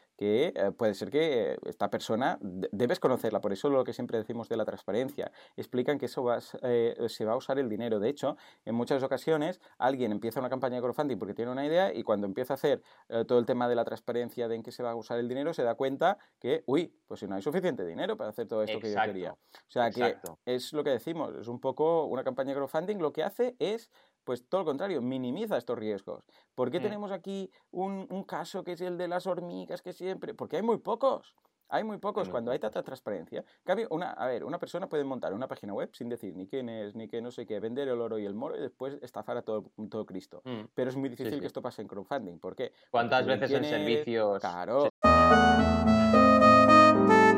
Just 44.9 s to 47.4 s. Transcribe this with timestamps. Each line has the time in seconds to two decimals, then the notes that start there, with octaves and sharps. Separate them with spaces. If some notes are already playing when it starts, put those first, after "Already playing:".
45.04 E2 D#5
45.31 A3 F#5
45.59 E2 E5
45.85 A2 E5
46.13 C4 D#5
46.41 A2 D#5
46.68 D#4 D#5
46.95 G3
47.09 A4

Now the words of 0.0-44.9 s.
que uh, puede ser que esta persona debes conocerla, por eso lo que siempre decimos de la transparencia, explican que eso va, eh, se va a usar el dinero. De hecho, en muchas ocasiones alguien empieza una campaña de crowdfunding porque tiene una idea y cuando empieza a hacer eh, todo el tema de la transparencia de en qué se va a usar el dinero, se da cuenta que, uy, pues si no hay suficiente dinero para hacer todo esto que yo quería. O sea que es lo que decimos, es un poco una campaña de crowdfunding, lo que hace es pues todo lo contrario, minimiza estos riesgos. ¿Por qué mm. tenemos aquí un, un, caso que es el de las hormigas que siempre? Porque hay muy pocos. Hay muy pocos. Cuando hay tanta transparencia, una, a ver, una persona puede montar una página web sin decir ni quién es, ni que no sé qué, vender el oro y el moro y después estafar a todo, todo Cristo. Mm. Pero es muy difícil que esto pase en crowdfunding. ¿Por qué? ¿Cuántas veces en servicios? Claro.